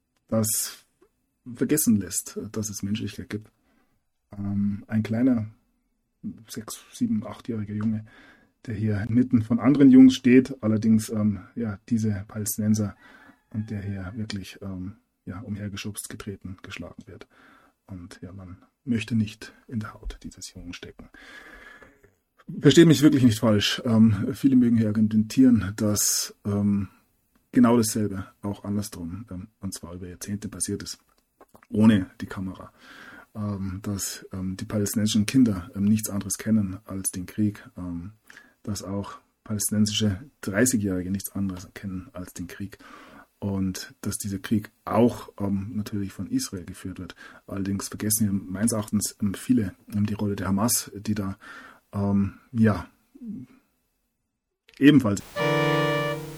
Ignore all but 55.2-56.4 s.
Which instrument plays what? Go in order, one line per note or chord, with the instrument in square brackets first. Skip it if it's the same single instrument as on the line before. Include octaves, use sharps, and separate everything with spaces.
[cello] D3 E3 [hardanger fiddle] A#4 [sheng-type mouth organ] D5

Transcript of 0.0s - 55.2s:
das vergessen lässt, dass es Menschlichkeit gibt. Ähm, ein kleiner, sechs, sieben, achtjähriger Junge, der hier mitten von anderen Jungs steht, allerdings ähm, ja diese Palästinenser und der hier wirklich ähm, ja umhergeschubst, getreten, geschlagen wird. Und ja, man möchte nicht in der Haut dieses Jungen stecken. Versteht mich wirklich nicht falsch. Ähm, viele mögen hier argumentieren, dass ähm, genau dasselbe auch andersrum, ähm, und zwar über Jahrzehnte passiert ist ohne die Kamera. Ähm, dass ähm, die palästinensischen Kinder ähm, nichts anderes kennen als den Krieg, ähm, dass auch palästinensische 30-Jährige nichts anderes kennen als den Krieg und dass dieser Krieg auch ähm, natürlich von Israel geführt wird. Allerdings vergessen hier meines Erachtens ähm, viele die Rolle der Hamas, die da ja ebenfalls